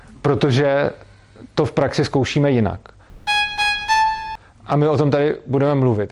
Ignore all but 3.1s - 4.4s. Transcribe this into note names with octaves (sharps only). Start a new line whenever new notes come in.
G#5
G#5
A5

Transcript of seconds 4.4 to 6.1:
A my o tom tady budeme mluvit.